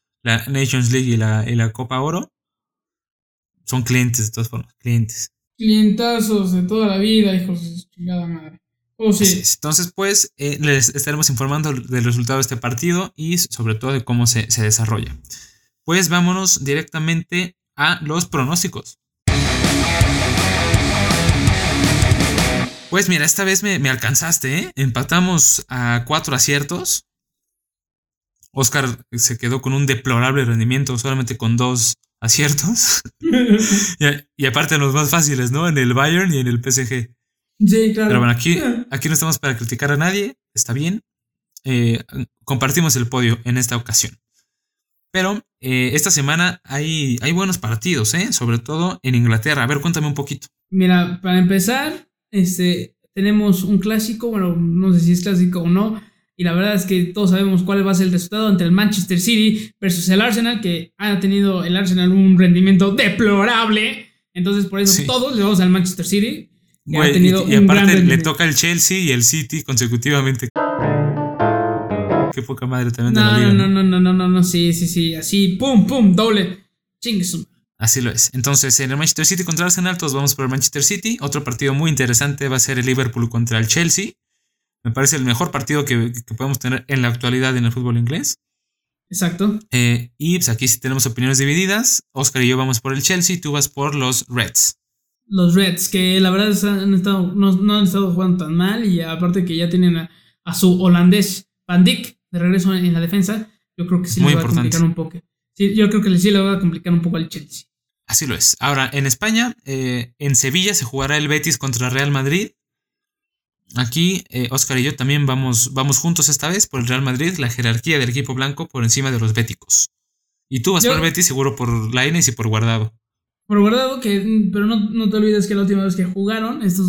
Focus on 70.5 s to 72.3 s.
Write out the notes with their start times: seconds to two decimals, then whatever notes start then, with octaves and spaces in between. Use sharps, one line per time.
70.56 D4 D#4 B4 C5 E5
70.80 A#2 D3 G#3
71.17 D4
71.40 A2 G#3 A3 D#4 F4
71.90 G2 G#3
72.09 D3 F#3 G#3 B3 E4 F4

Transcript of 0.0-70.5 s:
la Nations League y la, y la Copa Oro, son clientes de todas formas, clientes. Clientazos de toda la vida, hijos de su chingada madre. Oh, sí. Entonces, pues, eh, les estaremos informando del resultado de este partido y sobre todo de cómo se, se desarrolla. Pues vámonos directamente a los pronósticos. Pues mira, esta vez me, me alcanzaste, ¿eh? Empatamos a cuatro aciertos. Oscar se quedó con un deplorable rendimiento, solamente con dos aciertos. y, y aparte los más fáciles, ¿no? En el Bayern y en el PSG. Sí, claro. Pero bueno, aquí, aquí no estamos para criticar a nadie, está bien. Eh, compartimos el podio en esta ocasión. Pero eh, esta semana hay, hay buenos partidos, ¿eh? sobre todo en Inglaterra. A ver, cuéntame un poquito. Mira, para empezar, este, tenemos un clásico, bueno, no sé si es clásico o no. Y la verdad es que todos sabemos cuál va a ser el resultado entre el Manchester City versus el Arsenal, que ha tenido el Arsenal un rendimiento deplorable. Entonces, por eso todos le vamos al Manchester City. Y, aparte le toca el Chelsea y el City consecutivamente.